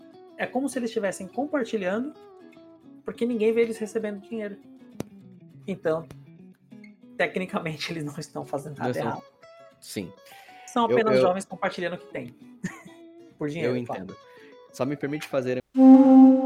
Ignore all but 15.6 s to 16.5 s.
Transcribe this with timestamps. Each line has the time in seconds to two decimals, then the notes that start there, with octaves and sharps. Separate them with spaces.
15.76 C4
15.95 C#4
16.06 C4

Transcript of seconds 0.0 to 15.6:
é como se eles estivessem compartilhando, porque ninguém vê eles recebendo dinheiro. Então, tecnicamente, eles não estão fazendo nada estão- errado. Sim. São Eu- apenas eu- jovens compartilhando o que tem. Por dinheiro. Eu claro. entendo. Só me permite fazer